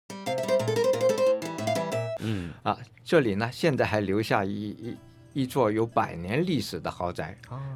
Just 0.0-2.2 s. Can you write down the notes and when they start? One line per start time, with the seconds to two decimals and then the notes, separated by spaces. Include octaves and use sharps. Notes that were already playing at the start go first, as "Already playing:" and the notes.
0.10 G3
0.26 C3 F5
0.38 E5
0.43 G3
0.48 C5
0.59 A#2 A#4
0.68 A4
0.76 G3 A#4
0.84 C5
0.93 A#2 A#4
1.01 C5
1.09 G3 A4
1.18 C5
1.26 A2
1.42 E3 G3
1.58 A2 E5
1.67 F5
1.75 E3 G3 E5
1.92 A#2 E5